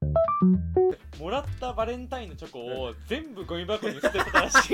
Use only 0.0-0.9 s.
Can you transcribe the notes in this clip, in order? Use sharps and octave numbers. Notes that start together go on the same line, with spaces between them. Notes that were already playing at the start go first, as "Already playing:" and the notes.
D2
E5
D6
F#3
E2
F#4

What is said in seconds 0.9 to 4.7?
もらったバレンタインのチョコを全部ゴミ箱に捨ててたらしい。